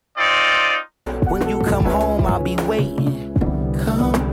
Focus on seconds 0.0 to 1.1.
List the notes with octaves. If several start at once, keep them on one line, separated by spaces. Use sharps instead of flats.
C4 D#4 F4 D5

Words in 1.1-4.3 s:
When you come home, I'll be waiting. Come